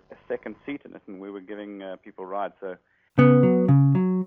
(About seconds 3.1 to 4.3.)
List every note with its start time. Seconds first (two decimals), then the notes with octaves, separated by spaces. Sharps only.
3.18 C#3 B3
3.43 F#3
3.68 C#3
3.95 F#3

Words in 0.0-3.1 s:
second seat in it, and we were giving uh, people rides. So